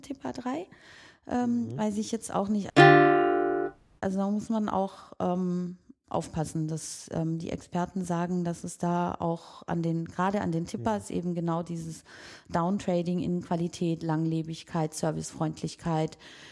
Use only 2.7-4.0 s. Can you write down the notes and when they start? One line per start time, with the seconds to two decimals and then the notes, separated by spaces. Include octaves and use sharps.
2.76 D3 F4 G4